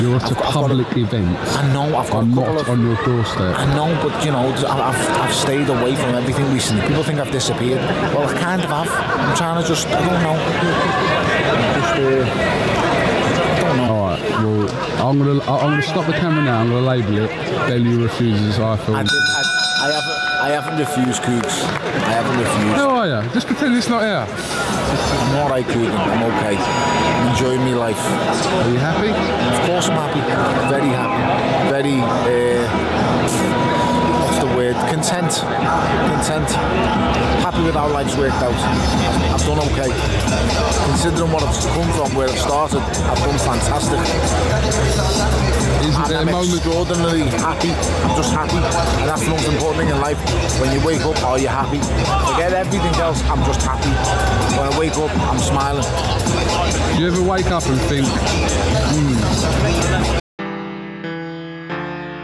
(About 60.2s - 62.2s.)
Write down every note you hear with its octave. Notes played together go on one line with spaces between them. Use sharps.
E2 D3 E3 G3
E3
D2 D3 F3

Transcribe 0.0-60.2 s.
You're at a I've got- I've got public event. I know. I've got I'm a not of. on your doorstep. I know, but you know, I've, I've stayed away from everything recently. People think I've disappeared. Well, I kind of have. I'm trying to just, I don't know. Just, uh, I don't know. All right. Well, I'm gonna I'm gonna stop the camera now. I'm gonna label it. Bellew refuses I, iPhone. did, I, I haven't, I haven't refused, Coogs. I haven't refused. How are you? Just pretend it's not here. I'm all right, Kugan. I'm okay. I'm enjoying my life. Are you happy? Of course, I'm happy. Very happy. Very. Uh, the word? Content. Content. Happy with how life's worked out. I've done okay. Considering what I've come from, where I've started, I've done fantastic. Isn't And I'm moment? extraordinarily happy. I'm just happy. And that's the most important thing in life. When you wake up, are you happy? Forget everything else. I'm just happy. When I wake up, I'm smiling. Do you ever wake up and think, hmm,